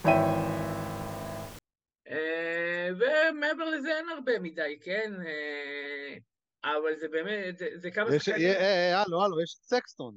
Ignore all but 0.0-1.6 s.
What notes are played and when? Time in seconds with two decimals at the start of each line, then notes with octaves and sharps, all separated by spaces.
0.04 G#1 E3 C#5 E5 G5 D#7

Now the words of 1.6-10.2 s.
אה, ומעבר לזה אין הרבה מדי, כן? אה, אבל זה באמת, זה, זה כמה שחקנים... אה, הלו, הלו, יש את סקסטון.